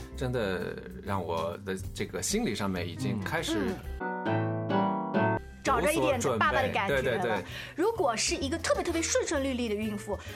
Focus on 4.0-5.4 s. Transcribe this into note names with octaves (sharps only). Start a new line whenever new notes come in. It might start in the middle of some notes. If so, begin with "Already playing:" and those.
Already playing: F#3 B3 D4
A2 E3 A3 G5
E3 G3 A#3 C#4 F#5
A2 F#3 A3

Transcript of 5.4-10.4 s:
找着一点爸爸的感觉了。对对对，如果是一个特别特别顺顺利利的孕妇，